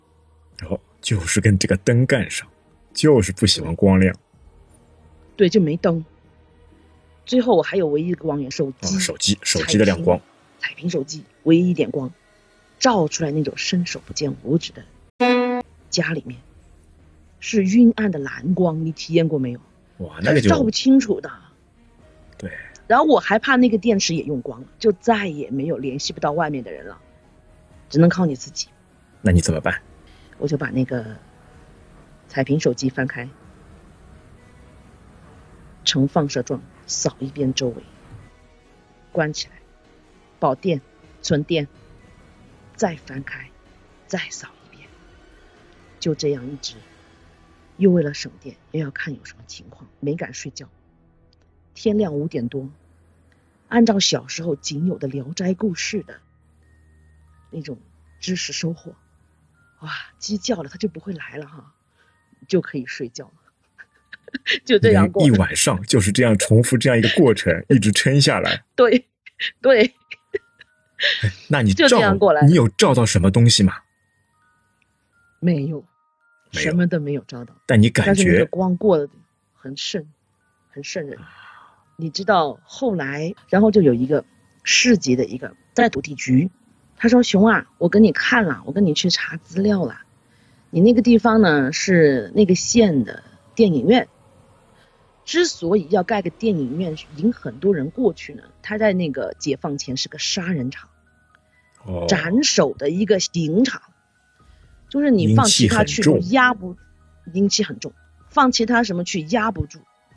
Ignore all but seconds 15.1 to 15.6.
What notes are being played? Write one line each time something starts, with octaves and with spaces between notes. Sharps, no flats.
B3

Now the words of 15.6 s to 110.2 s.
家里面，是晕暗的蓝光，你体验过没有？哇，那个就照不清楚的。对，然后我还怕那个电池也用光了，就再也没有联系不到外面的人了，只能靠你自己。那你怎么办？我就把那个彩屏手机翻开，呈放射状扫一遍周围，关起来，保电、存电，再翻开，再扫一遍，就这样一直，又为了省电，又要看有什么情况，没敢睡觉。天亮五点多，按照小时候仅有的《聊斋故事》的那种知识收获，哇，鸡叫了，它就不会来了哈，就可以睡觉了，就这样过一。晚上就是这样重复这样一个过程，一直撑下来。对，对，那你就这照样过来你有照到什么东西吗？没有，什么都没有照到，但你感觉光过得很渗，很渗人。你知道后来，然后就有一个市级的一个在土地局，他说：“熊啊，我跟你看了，我跟你去查资料了，你那个地方呢是那个县的电影院。之所以要盖个电影院引很多人过去呢，他在那个解放前是个杀人场。”哦，斩首的一个刑场，就是你放其他去压不，阴气很重，放其他什么去压不住，